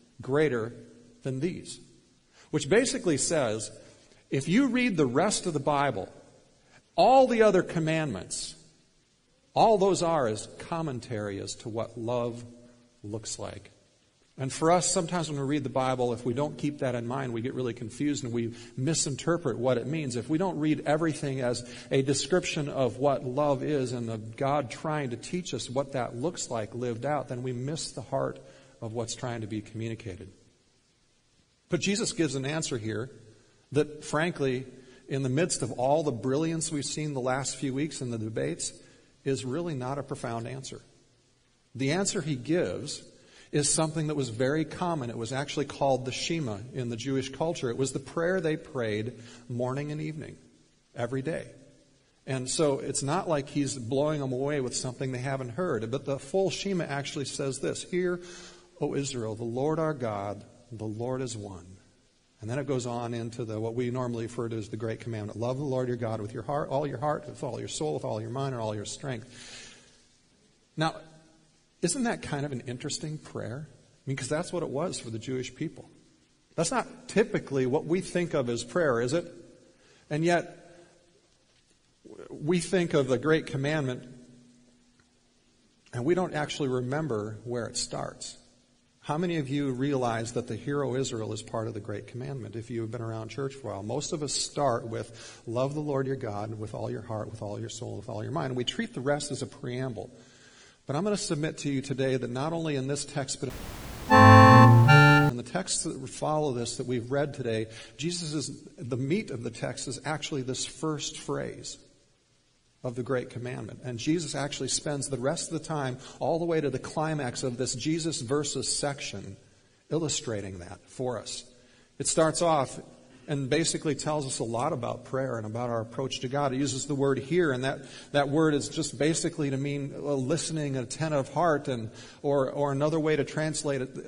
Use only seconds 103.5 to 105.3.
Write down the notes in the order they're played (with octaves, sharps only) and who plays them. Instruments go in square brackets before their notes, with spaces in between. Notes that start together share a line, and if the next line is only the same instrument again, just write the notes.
[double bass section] G#2 [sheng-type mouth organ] A3 C4 A5
[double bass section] A#2
[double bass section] D3 [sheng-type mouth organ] G5 A5 F6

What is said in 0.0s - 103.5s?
greater than these. Which basically says if you read the rest of the Bible, all the other commandments, all those are is commentary as to what love looks like. And for us, sometimes when we read the Bible, if we don't keep that in mind, we get really confused and we misinterpret what it means. If we don't read everything as a description of what love is and of God trying to teach us what that looks like lived out, then we miss the heart of what's trying to be communicated. But Jesus gives an answer here that, frankly, in the midst of all the brilliance we've seen the last few weeks in the debates, is really not a profound answer. The answer he gives is something that was very common. It was actually called the Shema in the Jewish culture. It was the prayer they prayed morning and evening, every day. And so it's not like he's blowing them away with something they haven't heard. But the full Shema actually says this Hear, O Israel, the Lord our God, the Lord is one. And then it goes on into the what we normally refer to as the great commandment. Love the Lord your God with your heart, all your heart, with all your soul, with all your mind, and all your strength. Now, isn't that kind of an interesting prayer? I mean, because that's what it was for the Jewish people. That's not typically what we think of as prayer, is it? And yet, we think of the great commandment and we don't actually remember where it starts. How many of you realize that the Hear O Israel is part of the Great Commandment if you have been around church for a while? Most of us start with love the Lord your God with all your heart, with all your soul, with all your mind. And we treat the rest as a preamble. But I'm going to submit to you today that not only in this text, but